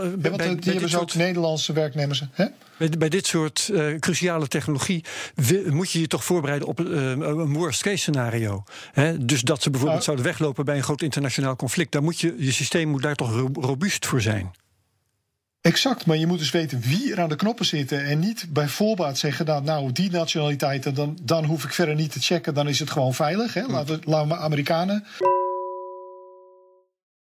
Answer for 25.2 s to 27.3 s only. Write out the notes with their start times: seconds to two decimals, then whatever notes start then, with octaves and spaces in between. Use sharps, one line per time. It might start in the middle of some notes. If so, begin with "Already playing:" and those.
25.21 F#4 C#5 B5